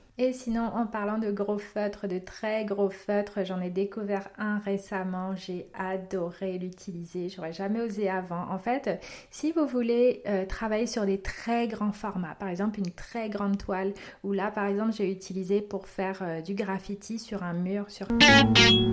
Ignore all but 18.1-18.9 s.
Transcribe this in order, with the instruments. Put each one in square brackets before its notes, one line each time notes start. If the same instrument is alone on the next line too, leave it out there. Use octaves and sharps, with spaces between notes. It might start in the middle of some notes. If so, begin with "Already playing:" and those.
Already playing: [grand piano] A#3
[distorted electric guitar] D4
[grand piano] A2 [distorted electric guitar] C#4
[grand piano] F#3 [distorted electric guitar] A#3